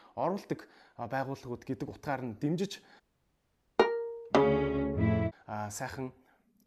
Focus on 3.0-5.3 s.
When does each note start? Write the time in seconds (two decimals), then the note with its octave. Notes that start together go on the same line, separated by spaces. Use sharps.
3.79 A#4
4.35 D2 C#3 C#4
4.95 F2 A2 E4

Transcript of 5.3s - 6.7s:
сайхан